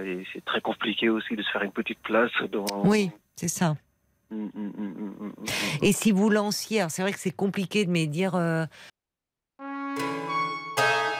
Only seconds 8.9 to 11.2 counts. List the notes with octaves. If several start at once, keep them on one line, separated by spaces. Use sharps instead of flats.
C#4
D3 E3
C#6
A3 D#4 E5 G#5